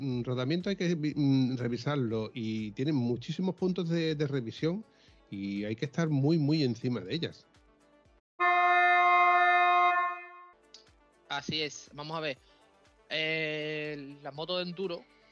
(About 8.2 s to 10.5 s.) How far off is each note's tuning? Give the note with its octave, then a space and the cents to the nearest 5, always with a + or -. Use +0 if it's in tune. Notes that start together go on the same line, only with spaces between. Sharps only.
F4 +35 F5 +0 D#6 +0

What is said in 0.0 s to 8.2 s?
rodamiento hay que mm, revisarlo y tienen muchísimos puntos de, revisión y hay que estar muy, muy encima de ellas.